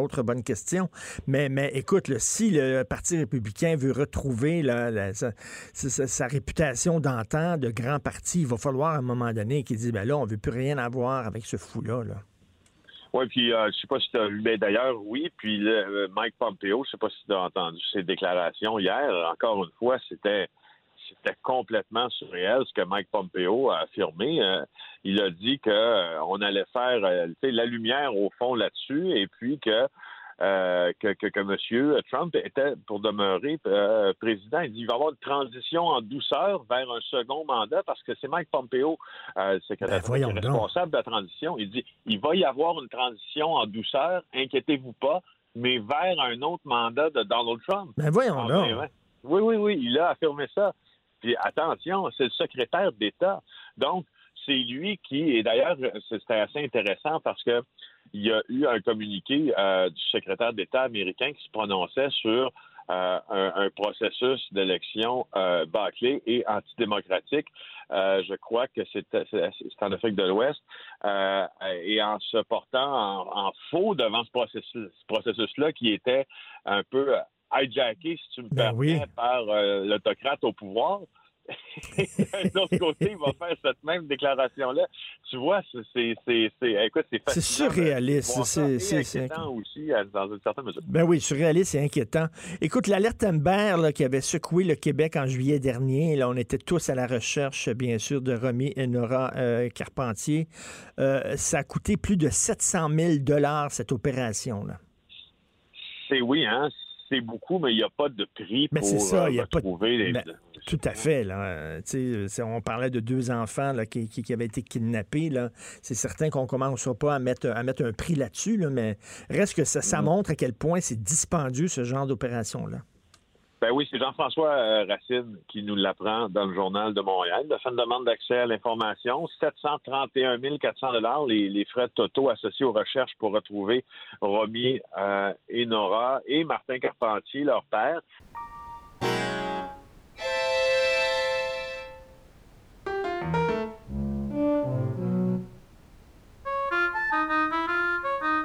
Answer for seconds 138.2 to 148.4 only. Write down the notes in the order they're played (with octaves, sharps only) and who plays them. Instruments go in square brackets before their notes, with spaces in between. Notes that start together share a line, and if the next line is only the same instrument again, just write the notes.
[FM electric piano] A#5 D6
[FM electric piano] B2 F#4 A#4 [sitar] F#3 G#3 E4 [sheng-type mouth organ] G5 A#5
[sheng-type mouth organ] C#4 [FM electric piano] G6
[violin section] C5 E5 A5 E6 D7
[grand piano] G4
F4
E2
A#4
A3
[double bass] C#2
D4
A2 C3
B2 F#3
[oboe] C#5
F4
A5
D#4
D#4
E4
F4
C#5
D#4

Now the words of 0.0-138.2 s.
autre bonne question. Mais, mais écoute, si le Parti républicain veut retrouver sa, réputation d'antan de grand parti, il va falloir à un moment donné qu'il dise, ben là, on veut plus rien avoir avec ce fou-là. Là. Oui, puis euh, je sais pas si tu as vu, mais d'ailleurs, oui, puis euh, Mike Pompeo, je sais pas si tu as entendu ses déclarations hier, encore une fois, c'était c'était complètement surréel ce que Mike Pompeo a affirmé. Euh, il a dit que on allait faire la lumière au fond là-dessus et puis que euh, que, que, que M. Trump était pour demeurer euh, président. Il dit qu'il va y avoir une transition en douceur vers un second mandat parce que c'est Mike Pompeo, euh, secrétaire ben, responsable de la transition. Il dit il va y avoir une transition en douceur, inquiétez-vous pas, mais vers un autre mandat de Donald Trump. Ben voyons ah, Oui, oui, oui, il a affirmé ça. Puis attention, c'est le secrétaire d'État. Donc, c'est lui qui, et d'ailleurs, c'était assez intéressant parce que il y a eu un communiqué euh, du secrétaire d'État américain qui se prononçait sur euh, un, processus d'élection euh, bâclé et antidémocratique. Euh, je crois que c'est en Afrique de l'Ouest. et en se portant en, faux devant ce processus, processus-là qui était un peu hijacké, si tu me ben permets, par l'autocrate au pouvoir. d'un autre côté, il va faire cette même déclaration-là. Tu vois, c'est, c'est, c'est, écoute, c'est C'est surréaliste. C'est, c'est, inquiétant aussi, dans une certaine mesure. Ben oui, surréaliste et inquiétant. Écoute, l'alerte Amber, là, qui avait secoué le Québec en juillet dernier, là, on était tous à la recherche, bien sûr, de Romy et Nora euh, Carpentier. Euh, ça a coûté plus de 700 000 dollars, cette opération-là. C'est oui, hein c'est beaucoup, mais il n'y a pas de prix mais pour ça, euh, y a pas trouver les... Ben, tout à fait. Là. on parlait de deux enfants là, qui, qui, avaient été kidnappés. Là. C'est certain qu'on ne commencera pas à mettre, à mettre un prix là-dessus, là, mais reste que ça, ça mm. montre à quel point c'est dispendieux, ce genre d'opération-là. Ben oui, c'est Jean-François euh, Racine qui nous l'apprend dans le journal de Montréal. Il a fait une demande d'accès à l'information. 731 400 dollars les, les frais totaux associés aux recherches pour retrouver Romy euh, et Nora et Martin Carpentier, leur père.